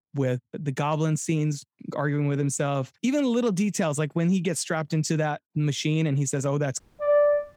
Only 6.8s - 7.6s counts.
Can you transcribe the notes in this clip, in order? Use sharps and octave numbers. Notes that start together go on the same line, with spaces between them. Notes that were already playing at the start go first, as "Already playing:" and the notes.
D5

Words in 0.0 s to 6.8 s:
with the goblin scenes, arguing with himself, even little details like when he gets strapped into that machine and he says, "Oh, that's